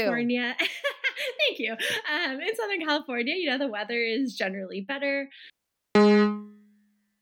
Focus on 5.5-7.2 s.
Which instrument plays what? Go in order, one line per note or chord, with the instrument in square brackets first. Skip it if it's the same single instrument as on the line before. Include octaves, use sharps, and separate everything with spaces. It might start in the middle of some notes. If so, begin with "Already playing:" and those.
[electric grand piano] G#3